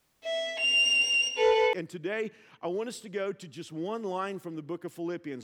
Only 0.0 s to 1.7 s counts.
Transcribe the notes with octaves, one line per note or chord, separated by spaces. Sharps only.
E5
F7
A4 B4